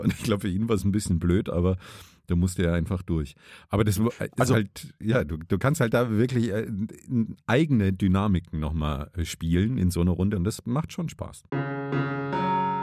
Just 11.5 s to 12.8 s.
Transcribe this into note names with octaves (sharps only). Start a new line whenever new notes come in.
C#3
C#3
F#3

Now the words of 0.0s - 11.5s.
Und ich glaube, für ihn war es ein bisschen blöd, aber da musste er einfach durch. Aber das ist Also- halt, ja, du, du kannst halt da wirklich äh, eigene Dynamiken nochmal spielen in so einer Runde und das macht schon Spaß.